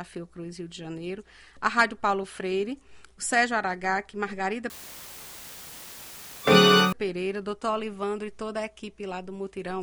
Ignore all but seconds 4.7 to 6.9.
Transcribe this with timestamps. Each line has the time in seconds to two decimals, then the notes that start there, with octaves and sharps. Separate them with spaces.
6.47 D3 F#3 A3 C4 G#4 D6 D#6 F#6